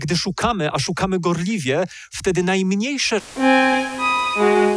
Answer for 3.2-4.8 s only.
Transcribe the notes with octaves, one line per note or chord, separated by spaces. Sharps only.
C4 G#5
B5 D#6
G#3 F#4